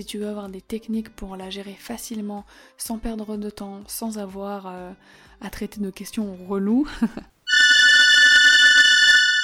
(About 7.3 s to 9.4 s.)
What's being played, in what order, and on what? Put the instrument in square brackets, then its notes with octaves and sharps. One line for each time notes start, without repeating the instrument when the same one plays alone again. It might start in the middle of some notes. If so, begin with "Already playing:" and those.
[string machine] F#6 A6